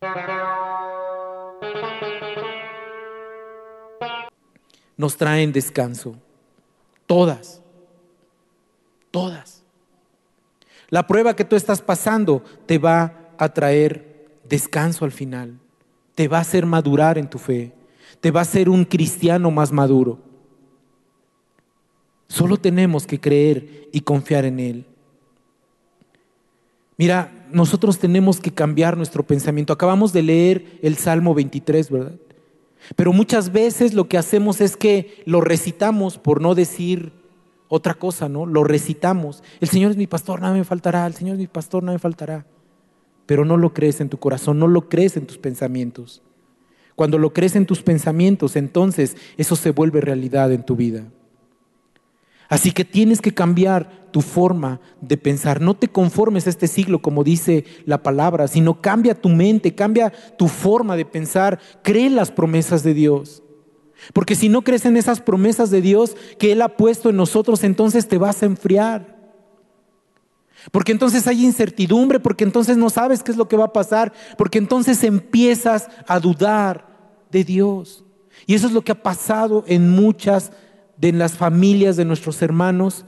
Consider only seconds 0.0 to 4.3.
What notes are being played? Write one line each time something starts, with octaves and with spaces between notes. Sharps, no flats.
F#3
F3
F#3
G#3
G#3
A3
G#3
G#3
G#3
A3
A#3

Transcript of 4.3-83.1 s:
nos traen descanso. Todas. Todas. La prueba que tú estás pasando te va a traer descanso al final. Te va a hacer madurar en tu fe te va a ser un cristiano más maduro. Solo tenemos que creer y confiar en Él. Mira, nosotros tenemos que cambiar nuestro pensamiento. Acabamos de leer el Salmo 23, ¿verdad? Pero muchas veces lo que hacemos es que lo recitamos por no decir otra cosa, ¿no? Lo recitamos. El Señor es mi pastor, nada me faltará. El Señor es mi pastor, nada me faltará. Pero no lo crees en tu corazón, no lo crees en tus pensamientos. Cuando lo crees en tus pensamientos, entonces eso se vuelve realidad en tu vida. Así que tienes que cambiar tu forma de pensar. No te conformes a este siglo, como dice la palabra, sino cambia tu mente, cambia tu forma de pensar. Cree en las promesas de Dios. Porque si no crees en esas promesas de Dios que Él ha puesto en nosotros, entonces te vas a enfriar. Porque entonces hay incertidumbre, porque entonces no sabes qué es lo que va a pasar, porque entonces empiezas a dudar de Dios. Y eso es lo que ha pasado en muchas de las familias de nuestros hermanos